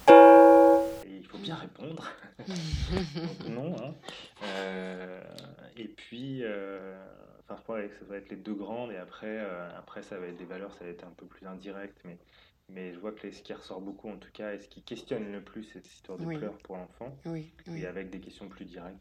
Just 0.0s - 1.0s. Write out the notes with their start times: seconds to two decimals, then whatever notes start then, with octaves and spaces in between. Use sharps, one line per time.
0.08 E4 B4 C#5 G#5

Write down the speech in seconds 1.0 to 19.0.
et il faut bien répondre Donc, non hein. euh, et puis euh, enfin je crois que ça va être les deux grandes et après euh, après ça va être des valeurs ça va être un peu plus indirect mais mais je vois que ce qui ressort beaucoup, en tout cas, et ce qui questionne le plus cette histoire de pleurs pour l'enfant, oui, et avec des questions plus directes,